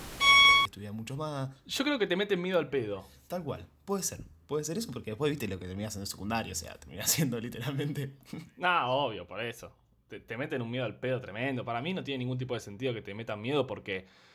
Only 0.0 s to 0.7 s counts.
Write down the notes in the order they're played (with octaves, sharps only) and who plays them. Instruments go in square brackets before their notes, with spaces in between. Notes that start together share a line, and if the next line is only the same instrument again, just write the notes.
[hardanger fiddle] C#6